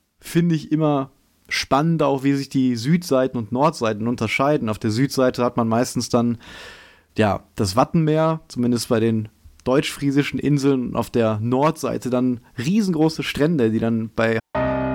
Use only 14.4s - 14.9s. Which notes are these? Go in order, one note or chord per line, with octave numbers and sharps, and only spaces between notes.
C2 D#5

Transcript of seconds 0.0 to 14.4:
finde ich immer spannend, auch wie sich die Südseiten und Nordseiten unterscheiden. Auf der Südseite hat man meistens dann ja das Wattenmeer, zumindest bei den deutsch-friesischen Inseln auf der Nordseite dann riesengroße Strände, die dann bei